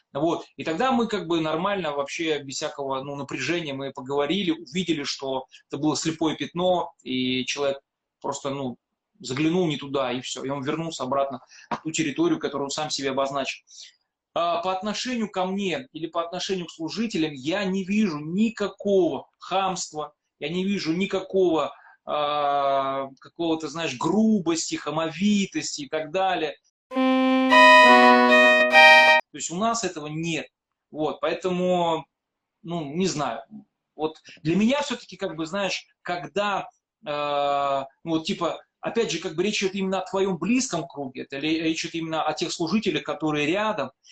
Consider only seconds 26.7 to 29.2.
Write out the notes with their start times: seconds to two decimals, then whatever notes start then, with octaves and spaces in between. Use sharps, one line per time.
26.93 C4
27.50 D#5 B5
27.83 B3 F#4
28.29 D#5
28.72 D#5 G5 A#5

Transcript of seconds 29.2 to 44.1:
То есть у нас этого нет. Вот, поэтому, ну, не знаю. Вот для меня все-таки, как бы, знаешь, когда, э, ну, вот типа, опять же, как бы речь идет именно о твоем близком круге, это речь идет именно о тех служителях, которые рядом.